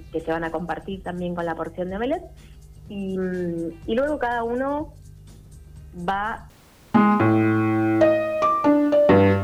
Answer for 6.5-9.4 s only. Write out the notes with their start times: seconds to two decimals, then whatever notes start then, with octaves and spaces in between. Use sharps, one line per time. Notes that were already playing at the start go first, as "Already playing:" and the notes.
6.94 G#3
7.20 A2
8.01 D#5
8.42 D6
8.64 D4
8.92 D5
9.09 G2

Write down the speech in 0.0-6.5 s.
que se van a compartir también con la porción de omelette. Y, y luego cada uno va